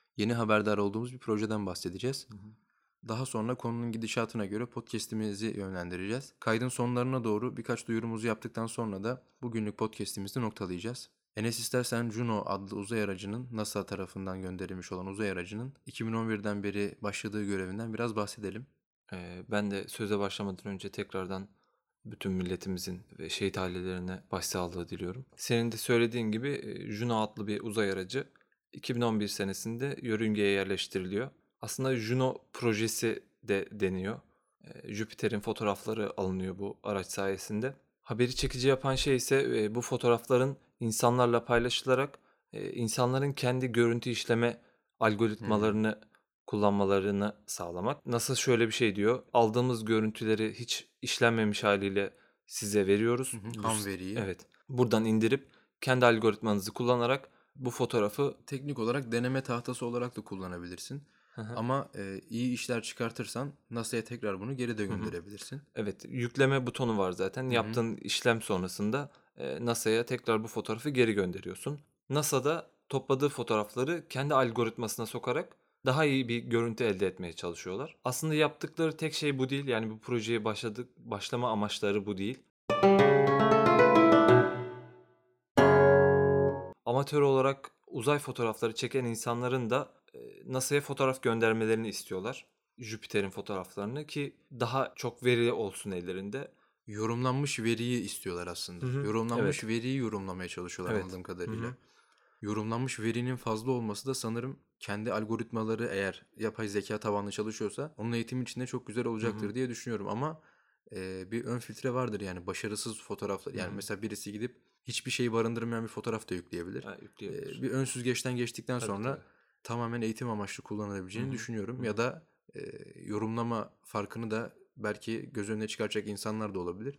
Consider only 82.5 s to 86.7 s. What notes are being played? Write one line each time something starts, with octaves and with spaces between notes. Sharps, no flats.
D5
G3
C#3
C#4
A3
A4
F4
B4
E4
D4
B2
F#2 C#3 C#5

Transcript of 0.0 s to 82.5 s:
yeni haberdar olduğumuz bir projeden bahsedeceğiz. Daha sonra konunun gidişatına göre podcast'imizi yönlendireceğiz. Kaydın sonlarına doğru birkaç duyurumuzu yaptıktan sonra da bugünlük podcast'imizi noktalayacağız. Enes istersen Juno adlı uzay aracının NASA tarafından gönderilmiş olan uzay aracının 2011'den beri başladığı görevinden biraz bahsedelim. Ee, ben de söze başlamadan önce tekrardan bütün milletimizin ve şehit ailelerine başsağlığı diliyorum. Senin de söylediğin gibi e, Juno adlı bir uzay aracı 2011 senesinde yörüngeye yerleştiriliyor. Aslında Juno projesi de deniyor. E, Jüpiter'in fotoğrafları alınıyor bu araç sayesinde. Haberi çekici yapan şey ise e, bu fotoğrafların insanlarla paylaşılarak insanların kendi görüntü işleme algoritmalarını hmm. kullanmalarını sağlamak. NASA şöyle bir şey diyor. Aldığımız görüntüleri hiç işlenmemiş haliyle size veriyoruz. Ham veriyi. Evet. Buradan indirip kendi algoritmanızı kullanarak bu fotoğrafı teknik olarak deneme tahtası olarak da kullanabilirsin. Ama e, iyi işler çıkartırsan NASA'ya tekrar bunu geri de gönderebilirsin. Evet, yükleme butonu var zaten. Yaptığın işlem sonrasında e, NASA'ya tekrar bu fotoğrafı geri gönderiyorsun. NASA'da topladığı fotoğrafları kendi algoritmasına sokarak daha iyi bir görüntü elde etmeye çalışıyorlar. Aslında yaptıkları tek şey bu değil. Yani bu projeye başladık başlama amaçları bu değil.